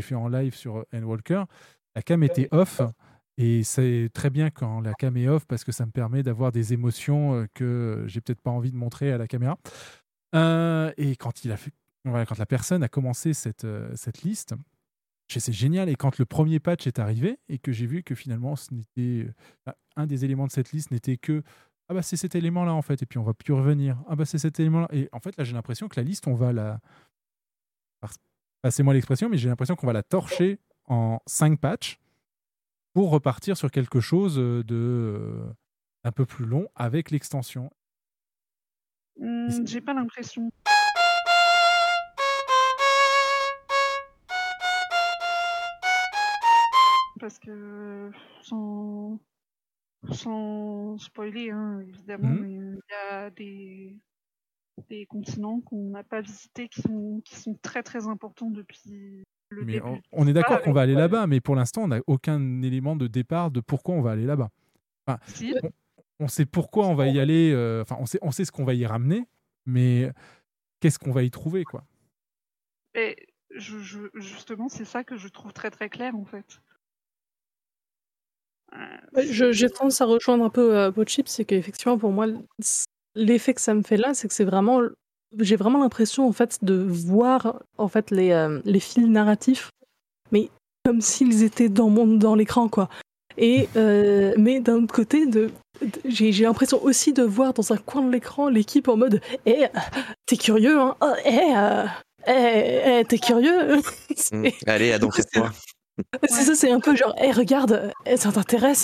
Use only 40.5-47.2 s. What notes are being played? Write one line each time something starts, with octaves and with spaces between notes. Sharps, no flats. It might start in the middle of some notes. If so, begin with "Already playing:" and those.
G#5
F5
F5
C#5
C5
C#5
C#5
F#5
F#5
F5
F5
F#5
G#5
A#5
C6